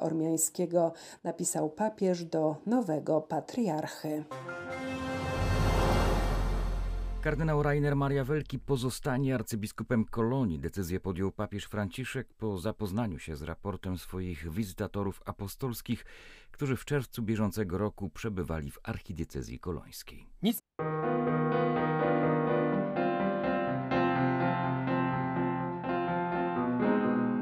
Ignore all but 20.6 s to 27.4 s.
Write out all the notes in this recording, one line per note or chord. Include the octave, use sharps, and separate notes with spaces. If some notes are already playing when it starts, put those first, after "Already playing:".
D#3
B3 F4
D#3
B3 F4
D#3
B3 D4 F4
D#3
B3 D4 F4
G3
C4 F4
G3
C4 F4
C3
F3 C4 F4
C3
F3 C4 F4
C3
F3 C4
C3
F3 C4
F3
C4
F4
F3
C4 F4
B2
G#3 C4 D#4
B2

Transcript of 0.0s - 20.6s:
Ormiańskiego, napisał papież do nowego patriarchy. Kardynał Rainer Maria Welki pozostanie arcybiskupem Kolonii. Decyzję podjął papież Franciszek po zapoznaniu się z raportem swoich wizytatorów apostolskich, którzy w czerwcu bieżącego roku przebywali w archidiecezji kolońskiej. Nic